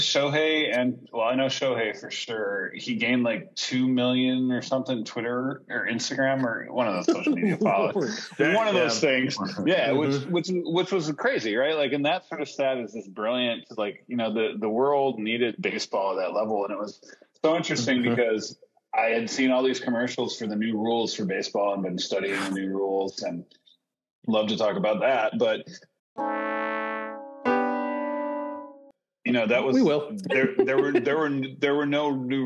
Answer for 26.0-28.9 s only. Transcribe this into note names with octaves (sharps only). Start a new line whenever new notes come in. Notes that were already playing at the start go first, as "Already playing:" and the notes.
A3 C#4 D#4
B3 D4 G4 B5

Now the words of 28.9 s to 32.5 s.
You know that was We will. there. There were there were there were no new